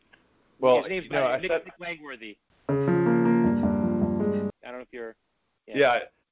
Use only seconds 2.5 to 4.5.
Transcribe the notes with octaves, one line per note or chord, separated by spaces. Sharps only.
C#3
F3
A#3
A#3
G2
G2
F3
G2
G#3